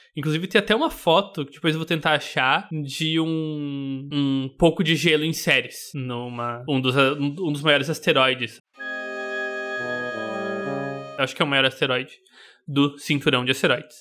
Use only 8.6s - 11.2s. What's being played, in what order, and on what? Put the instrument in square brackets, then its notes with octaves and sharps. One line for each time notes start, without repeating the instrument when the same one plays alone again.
[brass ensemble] A3 C4 G4 [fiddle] D#5 [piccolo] G#6
[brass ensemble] E2 G#2 [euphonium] B2
[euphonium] A2 [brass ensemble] G3
[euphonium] C#3